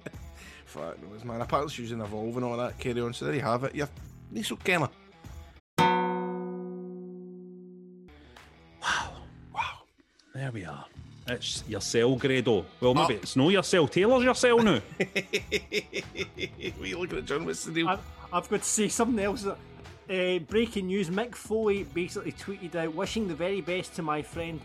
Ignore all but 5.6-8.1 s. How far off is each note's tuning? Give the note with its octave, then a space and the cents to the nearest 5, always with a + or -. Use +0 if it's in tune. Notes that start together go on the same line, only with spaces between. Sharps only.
F#3 -35 B3 +0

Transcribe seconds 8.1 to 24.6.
Wow. Wow. There we are. It's your cell, Grado. Well, maybe it's no your cell. Taylor's your cell now. what are you looking at, John? What's the deal? I've, I've got to say something else. Uh, breaking news Mick Foley basically tweeted out wishing the very best to my friend